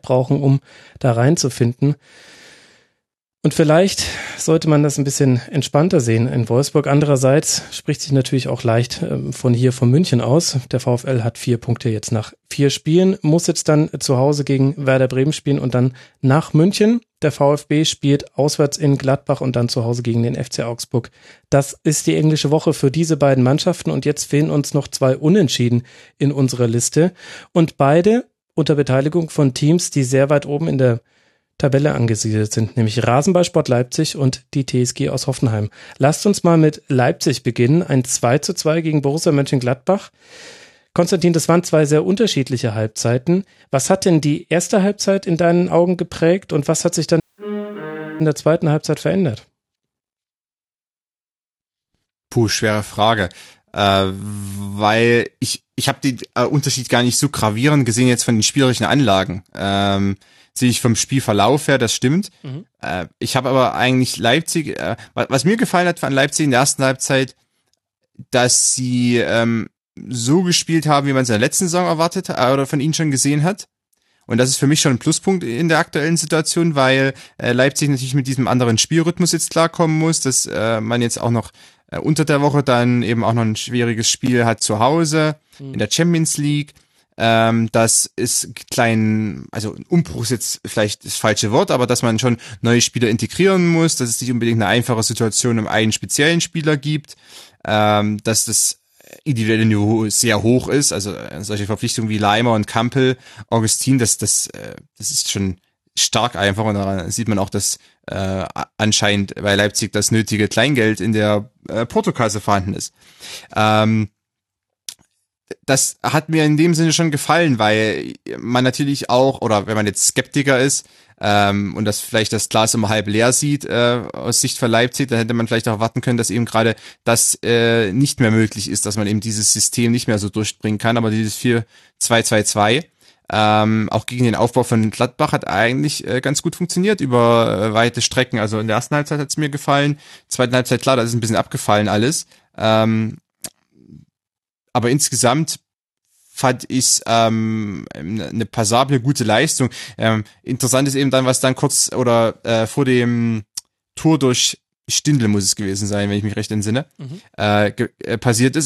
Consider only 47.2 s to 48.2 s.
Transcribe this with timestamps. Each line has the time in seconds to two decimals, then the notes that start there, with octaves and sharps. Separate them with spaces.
47.42 G#3
47.76 D#3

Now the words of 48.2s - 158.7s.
in der zweiten Halbzeit verändert? Puh, schwere Frage. Äh, weil ich, ich habe den äh, Unterschied gar nicht so gravierend gesehen jetzt von den spielerischen Anlagen. Ähm, sehe ich vom Spielverlauf her, das stimmt. Mhm. Äh, ich habe aber eigentlich Leipzig, äh, was mir gefallen hat von Leipzig in der ersten Halbzeit, dass sie ähm, so gespielt haben, wie man es in der letzten Saison erwartet äh, oder von ihnen schon gesehen hat. Und das ist für mich schon ein Pluspunkt in der aktuellen Situation, weil äh, Leipzig natürlich mit diesem anderen Spielrhythmus jetzt klarkommen muss, dass äh, man jetzt auch noch äh, unter der Woche dann eben auch noch ein schwieriges Spiel hat zu Hause mhm. in der Champions League. Ähm, das ist klein, also Umbruch ist jetzt vielleicht das falsche Wort, aber dass man schon neue Spieler integrieren muss, dass es nicht unbedingt eine einfache Situation um einen speziellen Spieler gibt, ähm, dass das individuelle Niveau sehr hoch ist, also äh, solche Verpflichtungen wie Leimer und Kampel, Augustin, das, das, äh, das ist schon stark einfach und daran sieht man auch, dass äh, anscheinend bei Leipzig das nötige Kleingeld in der äh, Portokasse vorhanden ist. Ähm, das hat mir in dem Sinne schon gefallen, weil man natürlich auch, oder wenn man jetzt Skeptiker ist ähm, und das vielleicht das Glas immer halb leer sieht äh, aus Sicht von Leipzig, dann hätte man vielleicht auch erwarten können, dass eben gerade das äh, nicht mehr möglich ist, dass man eben dieses System nicht mehr so durchbringen kann, aber dieses 4-2-2-2 ähm, auch gegen den Aufbau von Gladbach hat eigentlich äh, ganz gut funktioniert über äh, weite Strecken. Also in der ersten Halbzeit hat es mir gefallen, zweiten Halbzeit klar, da ist ein bisschen abgefallen alles. Ähm, aber insgesamt fand ich ähm, eine passable, gute Leistung. Ähm, interessant ist eben dann, was dann kurz oder äh, vor dem Tour durch Stindl muss es gewesen sein, wenn ich mich recht entsinne, mhm. äh, äh, passiert ist.